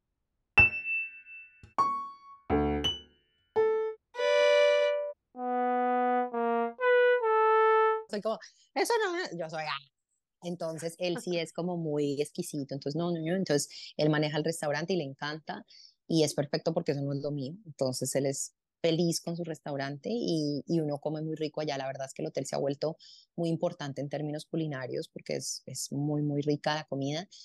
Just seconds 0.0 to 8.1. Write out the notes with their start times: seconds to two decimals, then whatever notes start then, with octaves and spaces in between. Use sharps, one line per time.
0.58 E7
1.78 C#6
2.50 D2
2.84 F#7
3.56 A4
4.16 B4 D5
5.37 B3
6.33 A#3
6.81 B4
7.22 A4